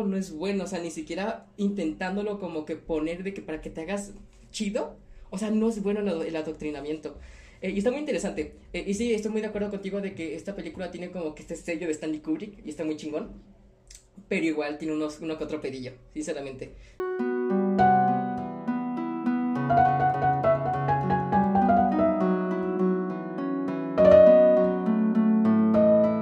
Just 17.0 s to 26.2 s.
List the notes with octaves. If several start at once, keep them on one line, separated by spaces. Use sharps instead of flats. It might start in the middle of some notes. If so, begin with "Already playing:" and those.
Already playing: F#4
B3
G3
C3 F#5
B3
E3
B3
E4
B3
C#3
F5
F#5
C#3
F#5
C#3
F#5
C#3 E5
F#5
C#3
G#5
F#3
G#5
G3 G#5
G5
B3
F5
F#5
D#4
E5
F#3
E4
F#3
E3
C#4
E3
F#3 D#5
D5
D#5
B3
F#3
A3
A3
A2
E3 D#5
E4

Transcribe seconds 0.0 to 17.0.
no es bueno, o sea, ni siquiera intentándolo como que poner de que para que te hagas chido, o sea, no es bueno el, ado- el adoctrinamiento. Eh, y está muy interesante. Eh, y sí, estoy muy de acuerdo contigo de que esta película tiene como que este sello de Stanley Kubrick y está muy chingón. Pero igual tiene unos, uno que otro pedillo, sinceramente.